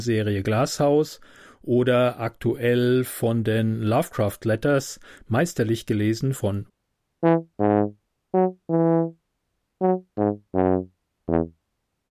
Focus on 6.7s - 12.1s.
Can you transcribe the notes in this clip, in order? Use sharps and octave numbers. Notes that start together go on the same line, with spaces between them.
E3
G#2
F#3
E3
F#3
G#2
F#2
E2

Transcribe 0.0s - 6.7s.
Serie Glashaus oder aktuell von den Lovecraft Letters, meisterlich gelesen von